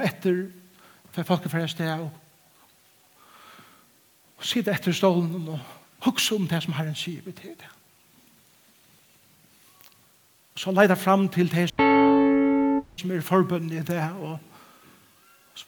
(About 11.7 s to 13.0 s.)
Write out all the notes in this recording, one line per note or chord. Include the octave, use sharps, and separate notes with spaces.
C#4 A4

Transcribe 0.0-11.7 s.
etter for folk fra sted og, og sitte etter stålen og hukse om det som Herren sier til det så leida fram til det